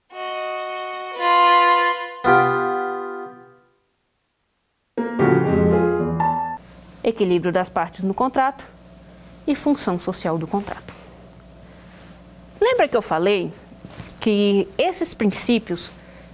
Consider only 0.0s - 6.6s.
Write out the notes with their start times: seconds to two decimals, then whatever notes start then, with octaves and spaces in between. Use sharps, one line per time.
0.12 F#4 D#5
1.13 F4 B4
2.24 B3 F4 G4
4.97 A#3
5.19 A2 C#3 F3 F#4 G4
5.44 F2 G#3 G4
5.71 F4 G#4
5.99 E2
6.20 A5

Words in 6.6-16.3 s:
equilíbrio das partes no contrato e função social do contrato. Lembra que eu falei que esses princípios